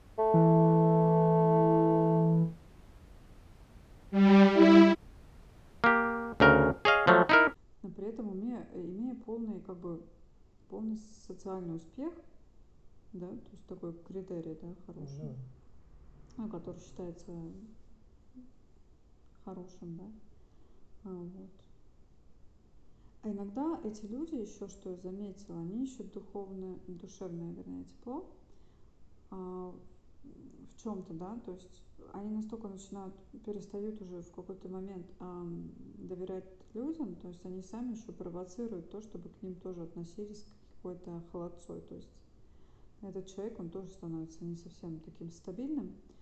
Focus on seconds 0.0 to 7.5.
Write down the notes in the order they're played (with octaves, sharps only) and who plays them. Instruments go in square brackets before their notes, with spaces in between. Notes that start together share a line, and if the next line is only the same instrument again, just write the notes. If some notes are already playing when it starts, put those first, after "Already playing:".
[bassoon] A3
[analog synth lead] E3
[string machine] G3
E4
[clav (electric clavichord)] A#3 G4
D2 C#3 A#4
G#4 C#5 D#5 F5
F3 F#3 A3
D#4 E4 A#4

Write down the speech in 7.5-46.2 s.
но при этом имея, имея полный, как бы, полный социальный успех, да, то есть такой критерий, да, хороший, угу. который считается хорошим, да, а, вот. А иногда эти люди еще, что я заметила, они ищут духовное, душевное, вернее, тепло а, в чем-то, да, то есть они настолько начинают, перестают уже в какой-то момент а, доверять людям, то есть они сами еще провоцируют то, чтобы к ним тоже относились какой-то холодцой, то есть этот человек, он тоже становится не совсем таким стабильным,